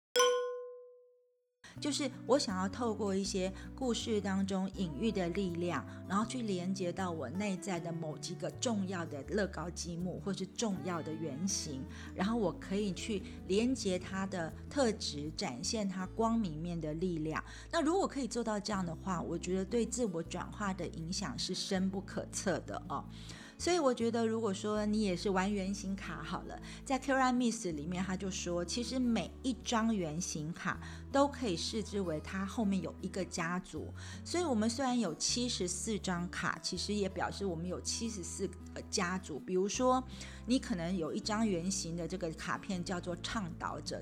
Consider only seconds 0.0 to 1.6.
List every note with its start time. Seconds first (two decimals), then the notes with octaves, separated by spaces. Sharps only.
0.16 B4 C6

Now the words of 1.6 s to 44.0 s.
就是我想要透过一些故事当中隐喻的力量，然后去连接到我内在的某几个重要的乐高积木或是重要的原型，然后我可以去连接它的特质，展现它光明面的力量。那如果可以做到这样的话，我觉得对自我转化的影响是深不可测的哦。所以我觉得，如果说你也是玩圆形卡好了，在 k a r a Miss 里面，他就说，其实每一张圆形卡 都可以视之为它后面有一个家族。所以，我们虽然有七十四张卡，其实也表示我们有七十四个家族。比如说，你可能有一张圆形的这个卡片叫做倡导者。